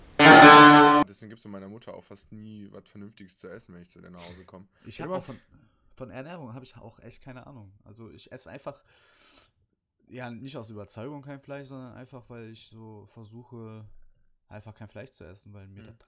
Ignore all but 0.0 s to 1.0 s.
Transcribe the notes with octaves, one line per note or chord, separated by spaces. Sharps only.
D3
D#3
A#2
A2
D3